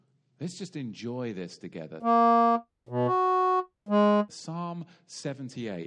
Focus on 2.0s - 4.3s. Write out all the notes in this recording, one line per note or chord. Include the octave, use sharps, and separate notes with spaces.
A#3
B2
F#4
G#3